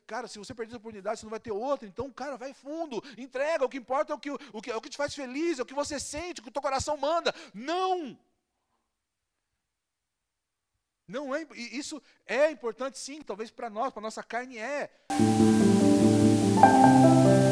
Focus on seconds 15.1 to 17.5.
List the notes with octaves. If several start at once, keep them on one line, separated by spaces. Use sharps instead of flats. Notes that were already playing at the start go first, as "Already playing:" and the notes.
Already playing: D4 G5
A2
A2
G3
D4
A2
A2
G3
A5
C4 G5
C3 G5
E4 E5
G3 D5